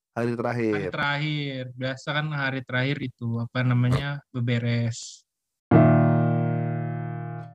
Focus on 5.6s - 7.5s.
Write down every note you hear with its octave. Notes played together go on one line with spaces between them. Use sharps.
A#2 D#3 E5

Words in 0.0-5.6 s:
Hari Hari terakhir. Terakhir, biasa kan hari terakhir itu apa namanya beberes.